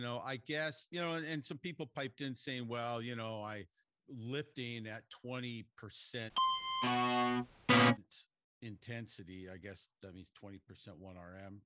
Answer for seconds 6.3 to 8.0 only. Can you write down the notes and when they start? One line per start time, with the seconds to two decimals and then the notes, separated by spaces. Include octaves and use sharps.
6.38 C6
6.84 B2 F#4
7.70 A#2 B3 C#4